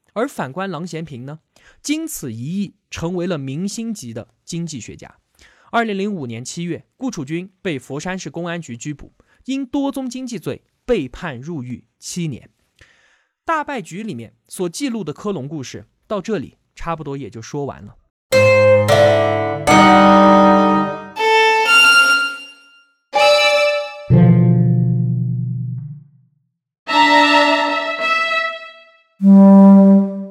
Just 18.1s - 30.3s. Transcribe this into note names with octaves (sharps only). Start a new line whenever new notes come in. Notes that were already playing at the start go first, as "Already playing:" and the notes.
G#2 C5
D3 E4
D3 G3 D#4 F#5
A4
F6
D5 G#5 E6
B2 D3 E3 F3
D4 E5 A5 A#5
E5
E5
G3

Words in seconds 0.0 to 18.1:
而反观郎咸平呢，经此一役，成为了明星级的经济学家。二零零五年七月，顾楚军被佛山市公安局拘捕，因多宗经济罪被判入狱七年。大败局里面所记录的科隆故事到这里差不多也就说完了。